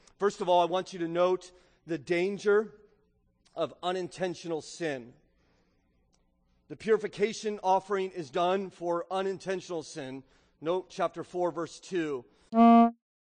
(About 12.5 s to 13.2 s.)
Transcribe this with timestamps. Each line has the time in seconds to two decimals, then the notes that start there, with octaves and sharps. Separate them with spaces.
12.55 A#3